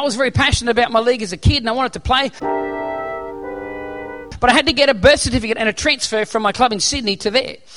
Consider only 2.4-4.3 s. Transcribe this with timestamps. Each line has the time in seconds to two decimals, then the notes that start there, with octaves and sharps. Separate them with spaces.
2.41 C2 D3 D4 G4 A#4 E5
3.43 G#2 B4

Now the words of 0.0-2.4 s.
I was very passionate about my league as a kid, and I wanted to play,